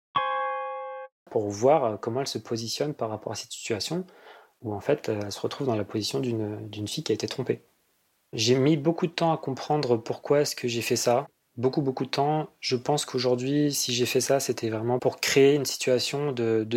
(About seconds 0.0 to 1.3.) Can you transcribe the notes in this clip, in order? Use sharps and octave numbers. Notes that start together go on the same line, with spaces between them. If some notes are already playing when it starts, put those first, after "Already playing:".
C5 G#5 C6 C#6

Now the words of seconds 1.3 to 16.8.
pour voir euh, comment elle se positionne par rapport à cette situation où en fait elle se retrouve dans la position d'une fille qui a été trompée. J'ai mis beaucoup de temps à comprendre pourquoi est-ce que j'ai fait ça. Beaucoup, beaucoup de temps. Je pense qu'aujourd'hui, si j'ai fait ça, c'était vraiment pour créer une situation de, de